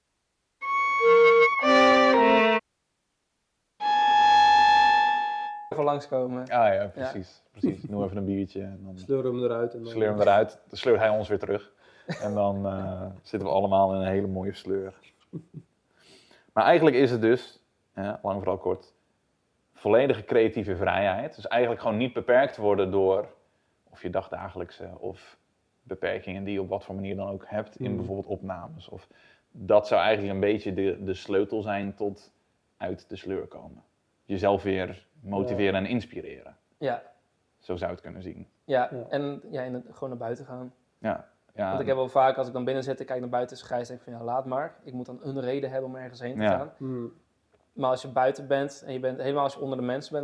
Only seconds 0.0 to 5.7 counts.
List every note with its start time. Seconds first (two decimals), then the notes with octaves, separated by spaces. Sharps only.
0.67 C#6
1.01 A#4
1.63 C4 G4 D5
2.17 A3 A#4
3.83 G#5 A5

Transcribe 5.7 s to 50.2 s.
even langskomen. Ah ja, precies. precies. Doe even een biertje en dan... sleur hem eruit. En dan, sleur hem eruit, dan sleurt hij ons weer terug. En dan eh, zitten we allemaal in een hele mooie sleur. Maar eigenlijk is het dus, ja, lang vooral kort, volledige creatieve vrijheid. Dus eigenlijk gewoon niet beperkt worden door of je dagdagelijkse of beperkingen die je op wat voor manier dan ook hebt in Hmm. bijvoorbeeld opnames. Of dat zou eigenlijk een beetje de, de sleutel zijn tot uit de sleur komen. Jezelf weer motiveren en inspireren. Ja, Zo zou het kunnen zien. ja. Ja. en ja, in het, gewoon naar buiten gaan. Ja, ja. Want ik heb wel vaak, als ik dan binnen zit, ik kijk naar buiten, is grijs, denk ik van ja, laat maar. Ik moet dan een reden hebben om ergens heen te Ja. gaan. Hmm. Maar als je buiten bent, en je bent helemaal als je onder de mensen bent,